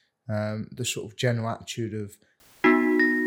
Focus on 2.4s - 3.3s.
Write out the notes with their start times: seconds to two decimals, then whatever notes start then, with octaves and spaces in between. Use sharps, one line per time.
2.64 B3 D#4 F#4 B6
3.00 A#6